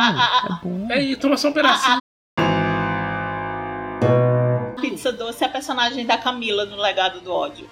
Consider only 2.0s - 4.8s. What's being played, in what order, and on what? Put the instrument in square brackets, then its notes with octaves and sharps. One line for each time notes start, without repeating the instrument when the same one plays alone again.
[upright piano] G#1 E3 F7
[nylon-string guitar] B2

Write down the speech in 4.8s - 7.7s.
a pizza doce é a personagem da Camila no Legado do Ódio.